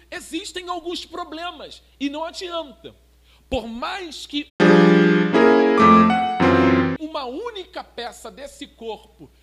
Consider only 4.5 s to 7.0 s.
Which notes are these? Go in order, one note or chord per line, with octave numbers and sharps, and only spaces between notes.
F3 G3 D4 G#4
A#3 C#4 E4 G#4 A#4
F2 A3 D6
F#5
F#2 E3 C4 F4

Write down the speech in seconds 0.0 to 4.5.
existem alguns problemas e não adianta. Por mais que